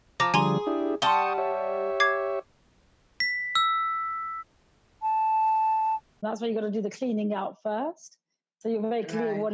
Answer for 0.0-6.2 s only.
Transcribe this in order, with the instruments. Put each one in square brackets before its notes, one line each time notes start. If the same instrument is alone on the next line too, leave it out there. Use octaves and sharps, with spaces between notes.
[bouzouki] F3 [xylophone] A#5 D6 A#6
[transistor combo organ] D3 F3 G3 [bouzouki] G#4 [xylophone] G#5 A#5 C6
[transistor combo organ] D4 E4 G4
[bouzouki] G3 F#5 A5 [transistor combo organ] G5 C#6 D#6 [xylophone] C6 G7
[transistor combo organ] G4 C#5 E5
[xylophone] D6 G#6 C7
[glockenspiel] B6
E6
[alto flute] A5